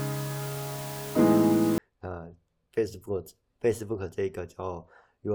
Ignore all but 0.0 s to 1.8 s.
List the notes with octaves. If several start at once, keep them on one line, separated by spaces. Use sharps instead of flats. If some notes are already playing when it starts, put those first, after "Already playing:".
Already playing: C#3 G#3 D#4
A2 E3 G#3 B3 D#4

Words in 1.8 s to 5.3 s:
啊，Facebook Facebook 这一个叫